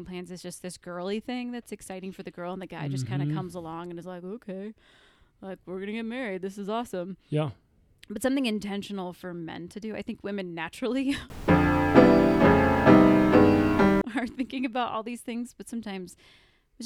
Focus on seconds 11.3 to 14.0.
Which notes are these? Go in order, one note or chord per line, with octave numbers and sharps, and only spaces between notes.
F2 D3 F3
C3 E3 G3 B3 D4
F2 C#3 F3 A3 C#4
C3 D#3 G3 B3 D#4
G2 D#3 G#3 B3
D#3 G3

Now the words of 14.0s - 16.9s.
are thinking about all these things, but sometimes it's